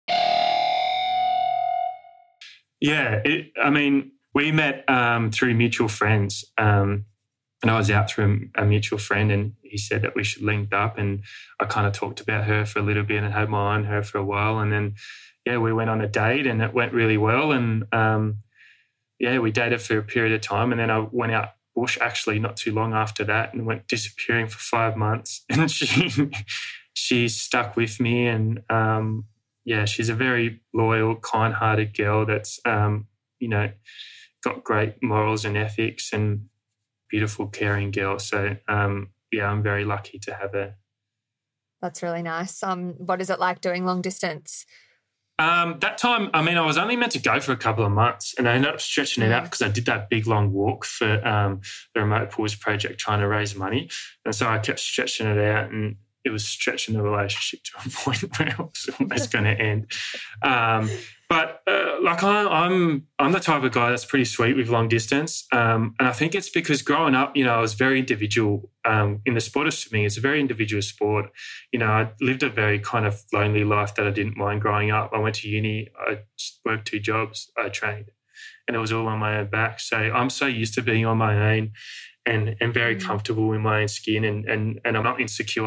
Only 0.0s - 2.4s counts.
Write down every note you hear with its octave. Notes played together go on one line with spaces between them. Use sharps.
D#5 F5 F#5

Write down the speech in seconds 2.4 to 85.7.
yeah, it, I mean, we met um, through mutual friends, um, and I was out through a mutual friend, and he said that we should link up, and I kind of talked about her for a little bit and had my eye on her for a while, and then yeah, we went on a date, and it went really well, and um, yeah, we dated for a period of time, and then I went out bush actually not too long after that and went disappearing for five months and she she stuck with me and um, yeah she's a very loyal kind-hearted girl that's um, you know got great morals and ethics and beautiful caring girl so um, yeah i'm very lucky to have her That's really nice. Um, what is it like doing long distance? Um, that time, I mean, I was only meant to go for a couple of months, and I ended up stretching it out Mm. because I did that big long walk for um, the remote pools project, trying to raise money, and so I kept stretching it out, and it was stretching the relationship to a point where it was almost going to end. Um, but uh, like I, I'm, I'm the type of guy that's pretty sweet with long distance, um, and I think it's because growing up, you know, I was very individual um, in the sport of swimming. It's a very individual sport you know, I lived a very kind of lonely life that I didn't mind growing up. I went to uni, I worked two jobs, I trained, and it was all on my own back. So I'm so used to being on my own and and very Mm. comfortable in my own skin and and and I'm not insecure.